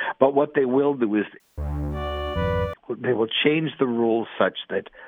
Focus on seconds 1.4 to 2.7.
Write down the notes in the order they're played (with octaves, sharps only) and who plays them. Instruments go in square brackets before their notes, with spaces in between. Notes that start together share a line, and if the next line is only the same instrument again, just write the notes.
[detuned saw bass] D2
[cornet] F#4 [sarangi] D5
[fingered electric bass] G#1 F2 [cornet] B4